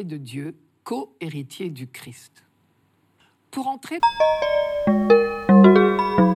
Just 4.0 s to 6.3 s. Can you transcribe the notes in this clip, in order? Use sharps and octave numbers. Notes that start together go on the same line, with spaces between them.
A#5
D#5
D5
G#3
A#4
G3
F#4
G#4
B5
F#3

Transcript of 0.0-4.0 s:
de Dieu, co-héritier du Christ. Pour entrer